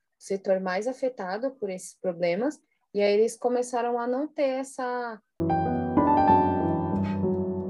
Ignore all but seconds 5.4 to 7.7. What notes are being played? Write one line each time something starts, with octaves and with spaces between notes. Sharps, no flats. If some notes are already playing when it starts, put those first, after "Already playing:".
Already playing: F#2 E3
G5
B3
D4 B5
A5
G5
F#2 A5
E3
G2
F#3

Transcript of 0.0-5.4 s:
setor mais afetado por esses problemas, e aí eles começaram a não ter essa